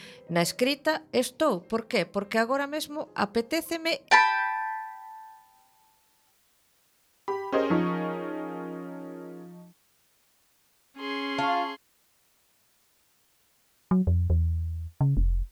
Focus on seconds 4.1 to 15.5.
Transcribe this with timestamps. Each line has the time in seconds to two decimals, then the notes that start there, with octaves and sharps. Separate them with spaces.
4.11 G5 A5 B5
7.28 G4 B5
7.52 C#4 G4 G#4 A#4 C5 D#5
7.70 F3 D#4 C#6
10.98 C#4 G#4 C6
11.38 F4 A5 C#6
13.91 F#3
14.07 F2
14.30 E2
15.01 C#3
15.17 F1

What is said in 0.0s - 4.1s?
na escrita, estou. Por qué? Porque agora mesmo apetéceme...